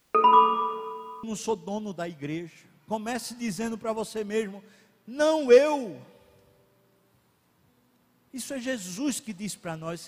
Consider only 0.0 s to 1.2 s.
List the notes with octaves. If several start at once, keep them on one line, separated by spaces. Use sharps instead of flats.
A4
B5
D6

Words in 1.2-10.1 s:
não sou dono da igreja. Comece dizendo para você mesmo: não eu. Isso é Jesus que diz para nós: